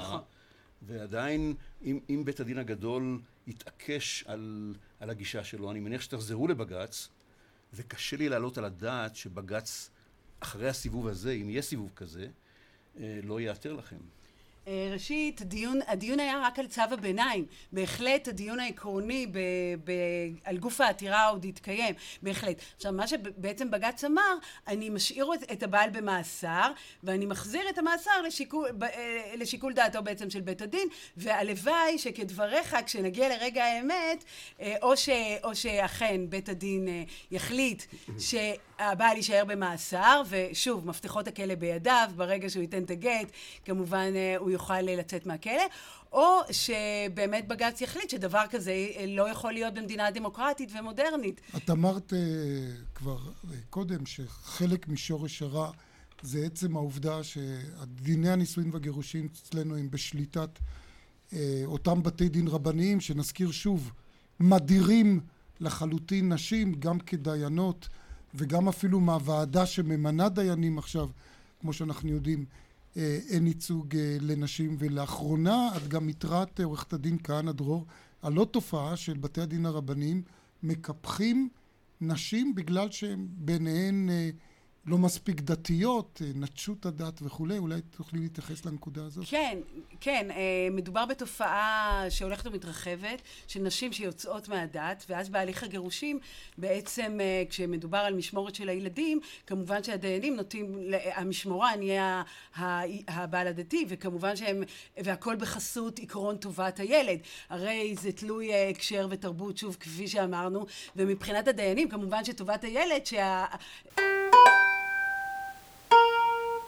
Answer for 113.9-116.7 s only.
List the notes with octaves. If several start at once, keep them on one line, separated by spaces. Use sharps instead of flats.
G4
B4
G5
A#4